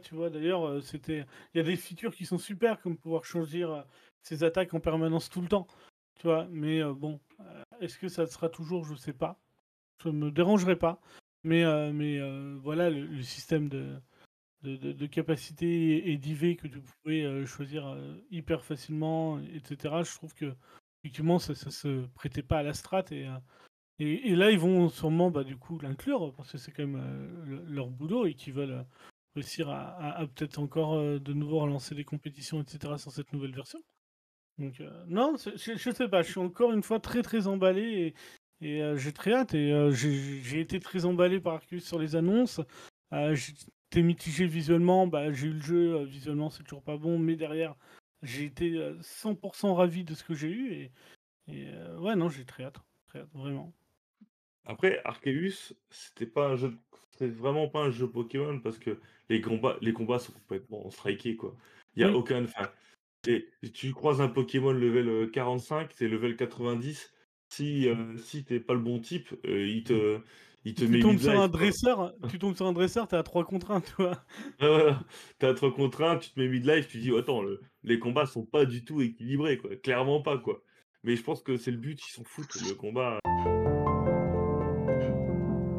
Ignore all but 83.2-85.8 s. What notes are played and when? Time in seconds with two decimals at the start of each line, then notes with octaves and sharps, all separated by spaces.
83.25 F2 A5
83.46 F1 A4
83.66 D3 A4
83.86 F1 C6
84.06 F2 C5
84.27 F1
84.33 A4
84.47 D3
84.61 A4
84.67 F1
84.88 C3 C5
85.08 C2
85.29 F3
85.49 C2